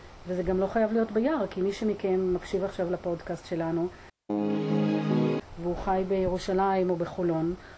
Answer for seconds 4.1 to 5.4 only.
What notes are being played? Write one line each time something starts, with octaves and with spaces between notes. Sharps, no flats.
G#2 D#3 G#3 C#4 G#4
G#2
B2